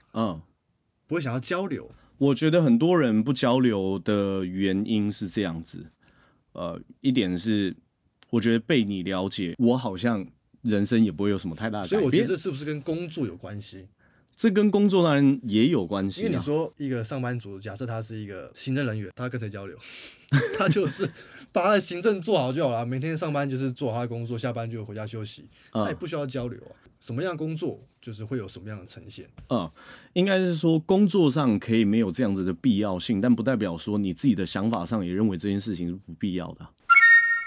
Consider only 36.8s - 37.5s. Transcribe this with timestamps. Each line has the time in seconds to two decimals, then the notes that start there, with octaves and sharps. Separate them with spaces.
36.90 F6
36.95 C#7
37.01 A#6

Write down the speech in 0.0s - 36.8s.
嗯。不会想要交流，我觉得很多人不交流的原因是这样子，呃，一点是我觉得被你了解，我好像人生也不会有什么太大的改变。所以我觉得这是不是跟工作有关系？这跟工作当然也有关系。因为你说一个上班族，假设他是一个行政人员，他跟谁交流？他就是把他的行政做好就好了。每天上班就是做好他的工作，下班就回家休息，他也不需要交流啊。什么样的工作就是会有什么样的呈现？嗯，应该是说工作上可以没有这样子的必要性，但不代表说你自己的想法上也认为这件事情是不必要的。